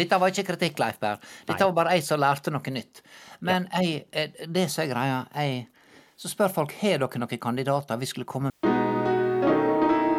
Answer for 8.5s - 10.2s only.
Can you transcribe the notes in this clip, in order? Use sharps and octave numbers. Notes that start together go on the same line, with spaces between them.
B2 G#3 B3 D#4
F#4
C#4
D#3 A3 D#4
D#4
E4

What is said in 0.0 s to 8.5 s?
Dette var ikke kritikk, Leif Berr. Dette var bare jeg som lærte noe nytt. Men jeg, eh, det som er greia, jeg Så spør folk har dere noen kandidater. Vi skulle komme